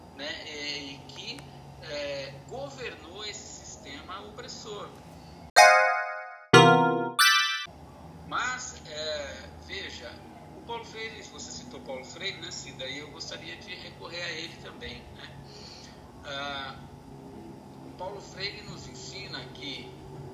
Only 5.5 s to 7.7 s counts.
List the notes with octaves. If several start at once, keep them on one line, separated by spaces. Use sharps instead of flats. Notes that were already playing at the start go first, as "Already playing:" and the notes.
C5 D#5 F5 F#5 G#5
C3 E3 B3 F4 A#4
D6 E6 F#6 G6 A6 B6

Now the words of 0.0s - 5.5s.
né, é, e que é, governou esse sistema opressor.